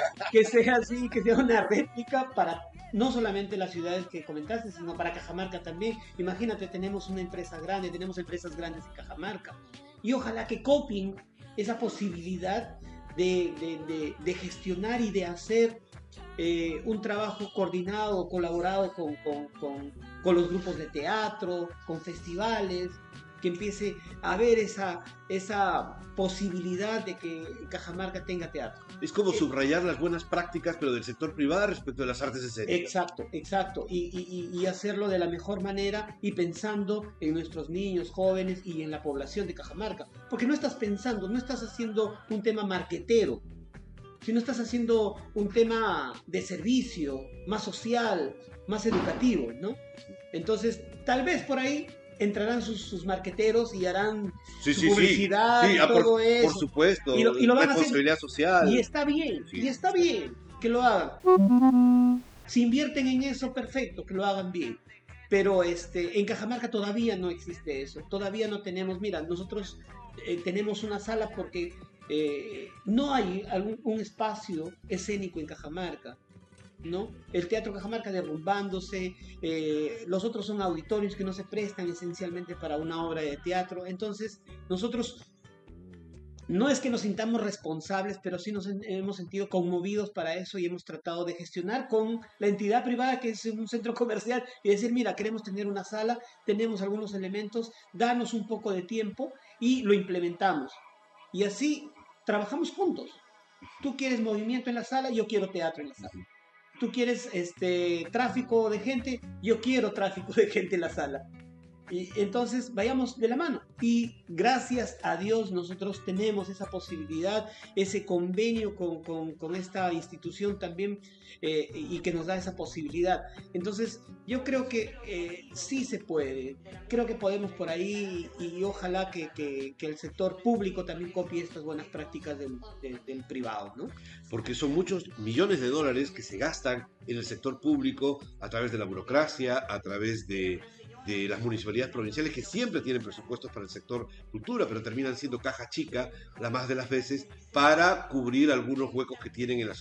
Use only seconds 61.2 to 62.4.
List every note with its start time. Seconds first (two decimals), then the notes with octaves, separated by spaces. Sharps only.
61.26 F#4
61.38 G3
61.49 B3
61.60 C4
61.71 B3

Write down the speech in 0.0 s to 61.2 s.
que sea así, que sea una réplica para no solamente las ciudades que comentaste, sino para Cajamarca también. Imagínate, tenemos una empresa grande, tenemos empresas grandes en Cajamarca. Y ojalá que copien esa posibilidad de, gestionar y de hacer eh, un trabajo coordinado, colaborado con, con, los grupos de teatro, con festivales, que empiece a haber esa, esa posibilidad de que Cajamarca tenga teatro. Es como eh, subrayar las buenas prácticas, pero del sector privado respecto de las artes escénicas. Exacto, exacto. Y, y, hacerlo de la mejor manera y pensando en nuestros niños, jóvenes y en la población de Cajamarca. Porque no estás pensando, no estás haciendo un tema marquetero, sino estás haciendo un tema de servicio, más social, más educativo, ¿no? Entonces, tal vez por ahí entrarán sus, sus marqueteros y harán su publicidad y ah, todo por, eso. Por supuesto, y lo, van a hacer. social. Y está bien, y está bien que lo hagan.